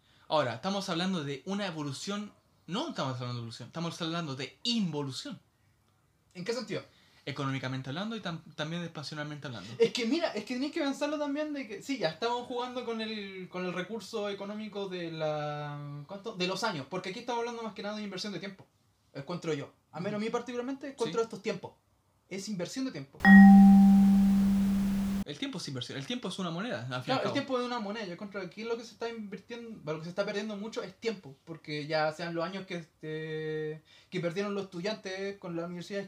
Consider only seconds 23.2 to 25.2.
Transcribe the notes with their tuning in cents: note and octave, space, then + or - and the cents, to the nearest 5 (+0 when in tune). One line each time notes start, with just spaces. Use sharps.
G3 +5